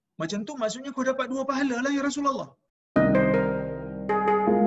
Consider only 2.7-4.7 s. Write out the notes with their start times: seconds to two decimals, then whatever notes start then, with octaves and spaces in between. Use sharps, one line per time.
2.96 C2 C3 D#3 D#5
3.15 C5
3.34 A#4
4.09 G#4
4.28 G#4
4.47 G#3 F4 A#4